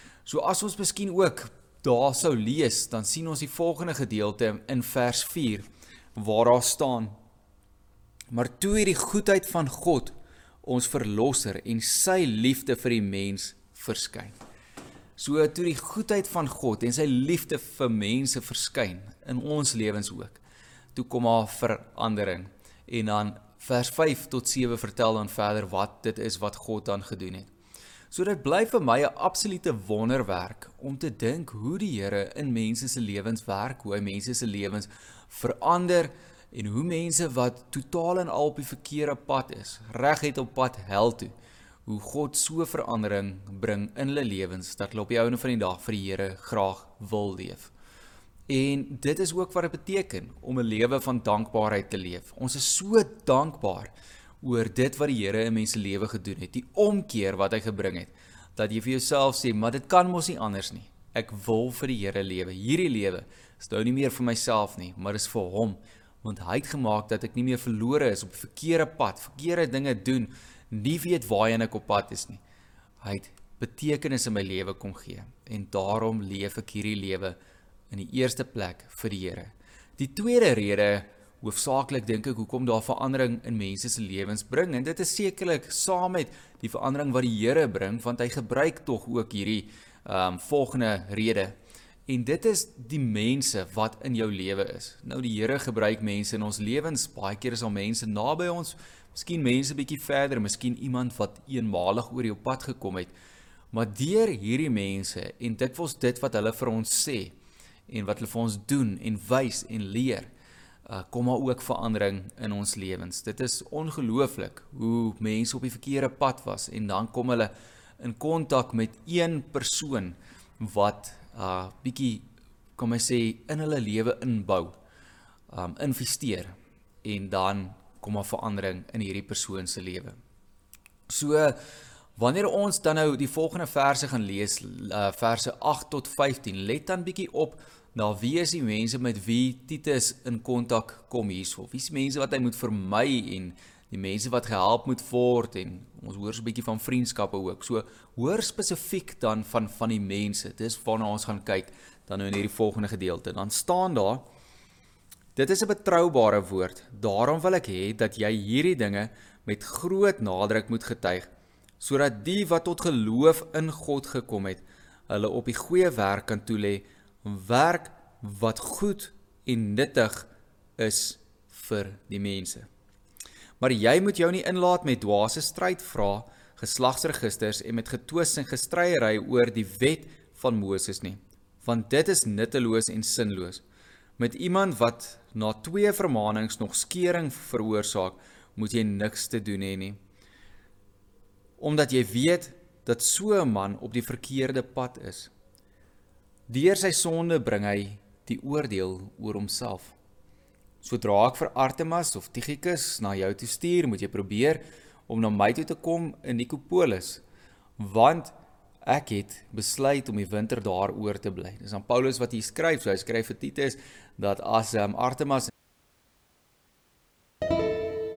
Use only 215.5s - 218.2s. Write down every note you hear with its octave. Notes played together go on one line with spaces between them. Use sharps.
D#5
E4
A4